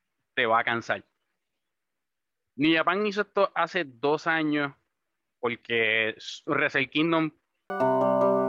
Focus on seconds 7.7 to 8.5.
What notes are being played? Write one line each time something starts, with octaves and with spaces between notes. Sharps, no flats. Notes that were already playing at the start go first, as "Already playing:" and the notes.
Already playing: G3 F#5
C3
G3
G3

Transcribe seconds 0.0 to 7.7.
te va a cansar. New Japan hizo esto hace dos años porque Wrestle Kingdom